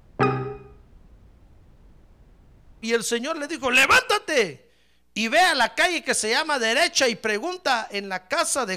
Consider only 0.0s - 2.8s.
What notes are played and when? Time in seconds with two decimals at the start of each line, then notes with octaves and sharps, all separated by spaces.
0.19 C2 G4 G#4 D#6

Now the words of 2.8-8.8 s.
Y el Señor le dijo, levántate y ve a la calle que se llama derecha y pregunta en la casa de